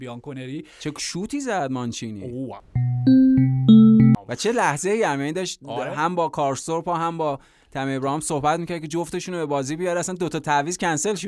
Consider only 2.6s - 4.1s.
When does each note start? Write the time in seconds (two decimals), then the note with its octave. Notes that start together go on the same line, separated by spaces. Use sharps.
2.75 B2
3.07 C4
3.37 C3
3.69 A3
4.00 C3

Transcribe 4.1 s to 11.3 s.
و چه لحظه ای یعنی داشت آره. هم با کارسورپ هم با تم ابراهام صحبت می‌کرد که جفتشون رو به بازی بیاره. اصلا دو تا تعویض کنسل شد.